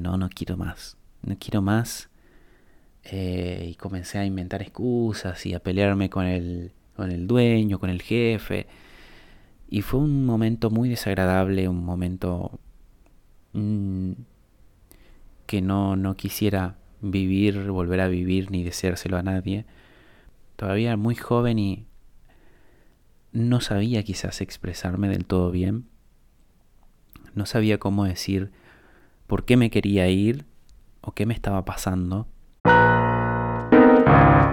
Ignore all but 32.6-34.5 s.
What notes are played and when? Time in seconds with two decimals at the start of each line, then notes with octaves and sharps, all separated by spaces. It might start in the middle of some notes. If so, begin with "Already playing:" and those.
32.65 A#1 B4 A#5 F#6
33.72 B3 C4 D#4 A4 A#4
34.06 G#1 C#2